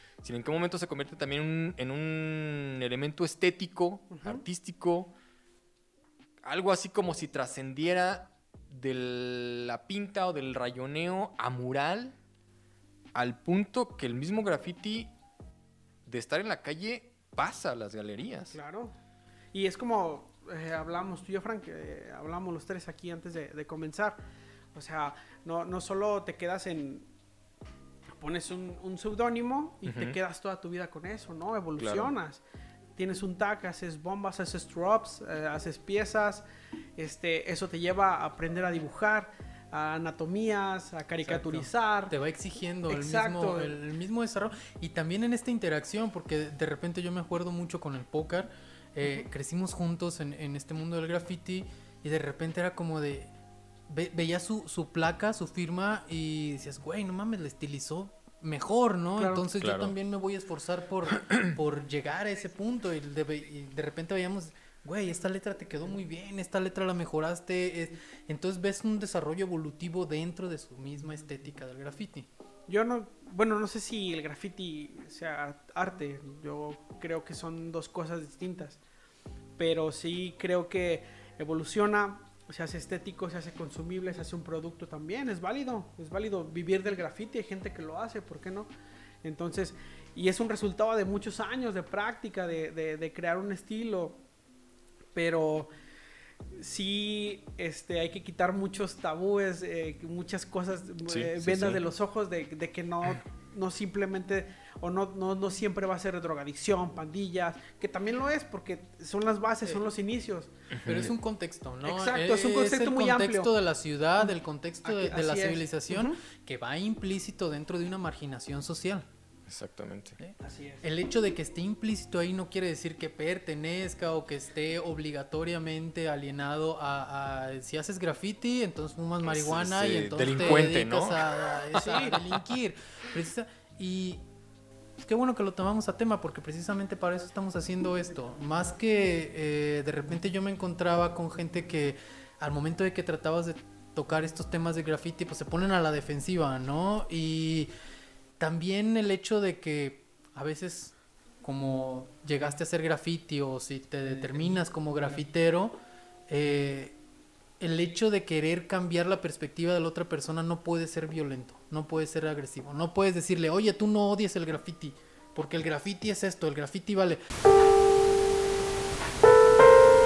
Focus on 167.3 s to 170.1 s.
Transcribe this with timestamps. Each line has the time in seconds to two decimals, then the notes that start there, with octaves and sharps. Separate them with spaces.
167.45 G4 A4
169.23 A4 B4
169.59 A#4 C5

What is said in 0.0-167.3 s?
sino en qué momento se convierte también en un elemento estético, artístico, algo así como si trascendiera de la pinta o del rayoneo a mural, al punto que el mismo graffiti de estar en la calle pasa a las galerías. Claro. Y es como eh, hablamos tú y yo, Frank, eh, hablamos los tres aquí antes de, comenzar. O sea, no, no solo te quedas en, pones un, un seudónimo y te quedas toda tu vida con eso, ¿no? Evolucionas. Tienes un tag, haces bombas, haces drops, eh, haces piezas. Este, eso te lleva a aprender a dibujar, a anatomías, a caricaturizar. Te va exigiendo el mismo, el mismo desarrollo. Y también en esta interacción, porque de repente yo me acuerdo mucho con el póker eh, crecimos juntos en, este mundo del graffiti y de repente era como de... veías su, placa, su firma y decías, güey, no mames, le estilizó mejor, ¿no? Claro. Entonces Claro. yo también me voy a esforzar por, por llegar a ese punto y de, y de repente veíamos, güey, esta letra te quedó muy bien, esta letra la mejoraste. es- Entonces ves un desarrollo evolutivo dentro de su misma estética del graffiti. Yo no, bueno, no sé si el graffiti sea arte, yo creo que son dos cosas distintas, pero sí creo que evoluciona, se hace estético, se hace consumible, se hace un producto también, es válido, es válido vivir del graffiti, hay gente que lo hace, ¿por qué no? Entonces, y es un resultado de muchos años de práctica, de, de- de crear un estilo, pero sí este, hay que quitar muchos tabúes, eh, muchas cosas, Sí, eh, sí, vendas sí. de los ojos de, de que no, no simplemente, o no, no, no siempre va a ser drogadicción, pandillas, que también lo es, porque son las bases, son los inicios. Pero es un contexto, ¿no? Exacto, es un concepto el muy contexto amplio. de la ciudad, el contexto de, la es. civilización que va implícito dentro de una marginación social. Exactamente. ¿eh? Así es. El hecho de que esté implícito ahí no quiere decir que pertenezca o que esté obligatoriamente alienado a, a- si haces graffiti, entonces fumas marihuana y entonces delincuente, te dedicas ¿no? a, a- a delinquir. Precisa- y qué bueno que lo tomamos a tema porque precisamente para eso estamos haciendo esto. Más que eh, de repente yo me encontraba con gente que al momento de que tratabas de tocar estos temas de graffiti, pues se ponen a la defensiva, ¿no? Y también el hecho de que a veces como llegaste a hacer graffiti o si te determinas como grafitero, eh, el hecho de querer cambiar la perspectiva de la otra persona no puede ser violento, no puede ser agresivo, no puedes decirle, oye, tú no odies el graffiti, porque el graffiti es esto, el graffiti vale.